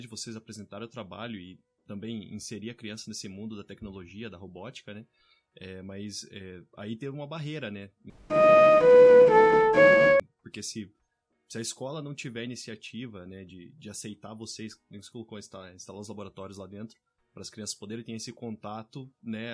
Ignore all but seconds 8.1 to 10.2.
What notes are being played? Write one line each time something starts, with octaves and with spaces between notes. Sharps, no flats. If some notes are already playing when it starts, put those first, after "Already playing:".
D#5
B4
A4
C#5